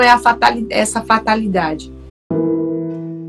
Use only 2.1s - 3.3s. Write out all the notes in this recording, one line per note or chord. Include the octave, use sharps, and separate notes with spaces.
E3 A#4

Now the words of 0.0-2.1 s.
é a fatalidade, essa fatalidade,